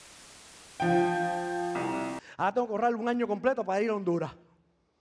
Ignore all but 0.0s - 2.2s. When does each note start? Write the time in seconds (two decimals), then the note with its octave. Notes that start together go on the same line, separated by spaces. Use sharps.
0.80 F3 G5
1.75 C2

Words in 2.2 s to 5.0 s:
Ahora tengo que ahorrar un año completo para ir a Honduras.